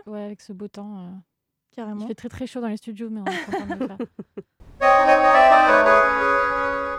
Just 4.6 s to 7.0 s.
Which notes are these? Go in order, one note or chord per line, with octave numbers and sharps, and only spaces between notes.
C4 C#5 D#5
D#4
C#5 D#5
C4
D#5
C4 D5 E5
D#4 C5 D5
A3 B4 C#5
G#4 B4 C#5
C#4
G#4
C#4
C#4
G#4